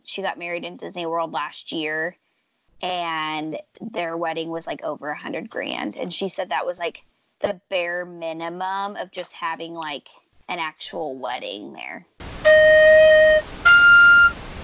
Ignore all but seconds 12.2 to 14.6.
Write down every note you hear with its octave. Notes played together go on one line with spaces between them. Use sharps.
D#5
F6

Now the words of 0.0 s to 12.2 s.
She got married in Disney World last year, and their wedding was like over a hundred grand, and she said that was like the bare minimum of just having like an actual wedding there.